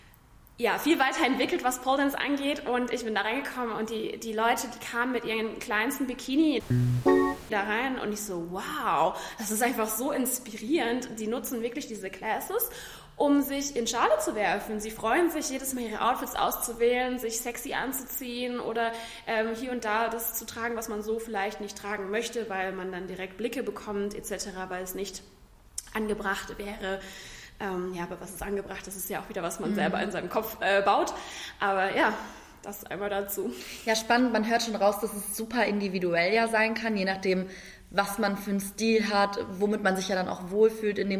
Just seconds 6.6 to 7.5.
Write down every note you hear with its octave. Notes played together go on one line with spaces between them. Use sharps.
B2
C#4 F#4 A4 C#6 A#6